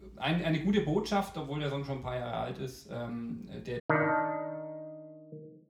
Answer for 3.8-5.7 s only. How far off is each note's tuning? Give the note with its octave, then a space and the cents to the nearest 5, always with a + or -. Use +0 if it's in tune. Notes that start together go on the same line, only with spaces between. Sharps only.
D#3 +0 D4 +0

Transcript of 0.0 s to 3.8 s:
ein, eine gute Botschaft, obwohl der Song schon ein paar Jahre alt ist, ähm, der,